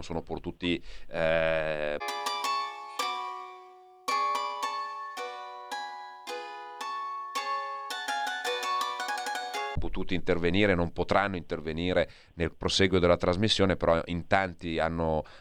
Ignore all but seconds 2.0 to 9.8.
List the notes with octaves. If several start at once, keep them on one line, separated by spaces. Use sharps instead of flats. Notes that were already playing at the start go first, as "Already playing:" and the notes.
Already playing: F4 G#4 D5
B5 D6
B5 D6
A5 C#6
F#4 C#5 B5 D6
G#4 D5 A5 C#6
B5 D6
A5 C#6
F#4 B4 D5
G#5 B5
F4 G#4 B4
A5 C#6
G#4 C#5 A5 C#6
F#5 A5
F5 G#5
F#5 A5
F#4 B4 D5 F#5 A5
A5 C#6
B5 D6
F#5
G#5
F#5
G#5
F#5
G#4 C#5 F5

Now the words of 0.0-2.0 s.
sono potuti, eh,